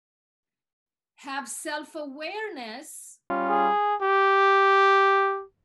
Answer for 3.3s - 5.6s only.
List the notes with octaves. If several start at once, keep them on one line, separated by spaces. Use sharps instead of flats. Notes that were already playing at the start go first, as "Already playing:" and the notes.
Already playing: G3 C#4 F4
G#4
G4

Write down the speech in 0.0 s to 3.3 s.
have self-awareness